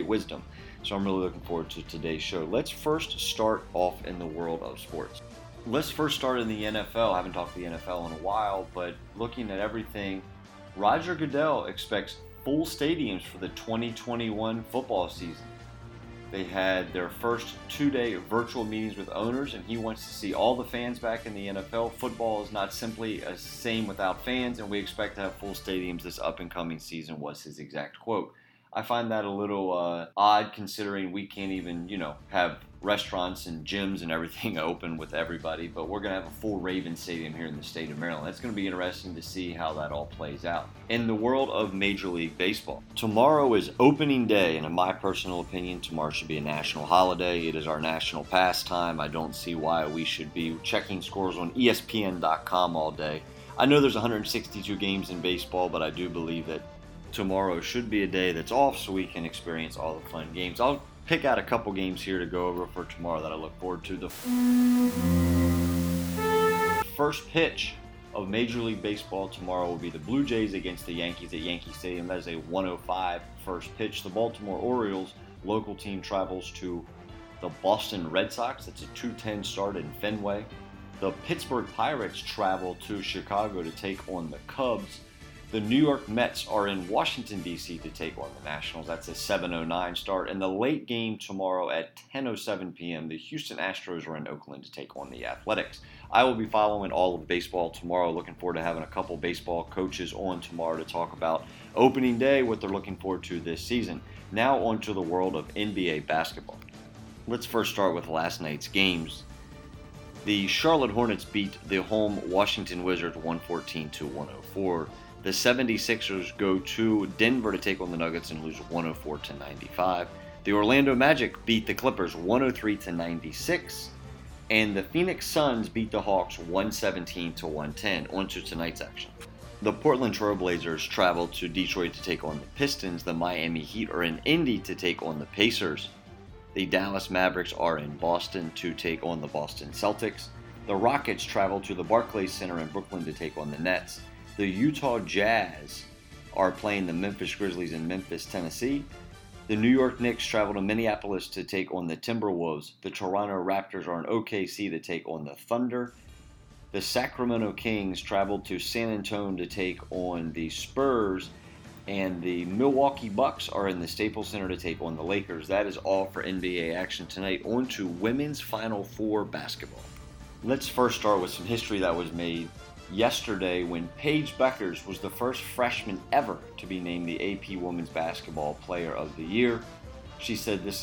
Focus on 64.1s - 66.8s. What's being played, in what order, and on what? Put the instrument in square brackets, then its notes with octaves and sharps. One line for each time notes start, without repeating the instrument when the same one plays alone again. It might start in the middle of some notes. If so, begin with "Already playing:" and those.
[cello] B3
F2
A4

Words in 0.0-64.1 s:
wisdom. So I'm really looking forward to today's show. Let's first start off in the world of sports. Let's first start in the NFL. I haven't talked to the NFL in a while, but looking at everything, Roger Goodell expects full stadiums for the 2021 football season. They had their first two day virtual meetings with owners, and he wants to see all the fans back in the NFL. Football is not simply a same without fans, and we expect to have full stadiums this up and coming season, was his exact quote. I find that a little uh, odd considering we can't even, you know, have restaurants and gyms and everything open with everybody, but we're going to have a full Raven Stadium here in the state of Maryland. It's going to be interesting to see how that all plays out. In the world of Major League Baseball, tomorrow is opening day, and in my personal opinion, tomorrow should be a national holiday. It is our national pastime. I don't see why we should be checking scores on ESPN.com all day. I know there's 162 games in baseball, but I do believe that tomorrow should be a day that's off so we can experience all the fun games. I'll pick out a couple games here to go over for tomorrow that I look forward to. The